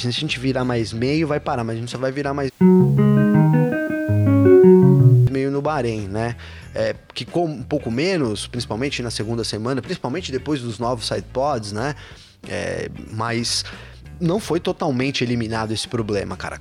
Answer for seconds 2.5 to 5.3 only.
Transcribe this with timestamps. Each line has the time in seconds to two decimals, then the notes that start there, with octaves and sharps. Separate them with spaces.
2.61 F#3
2.80 C#2
2.98 G#3
3.17 D#4
3.34 D#3
3.53 B3
3.72 D#4
3.90 D#4
4.08 G#2
4.26 C#4
4.45 F#4
4.64 F#3
4.82 C#3
5.00 B2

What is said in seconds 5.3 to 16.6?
meio no Bahrein, né? É, quicou um pouco menos, principalmente na segunda semana, principalmente depois dos novos sidepods, né? É, mas não foi totalmente eliminado esse problema, cara.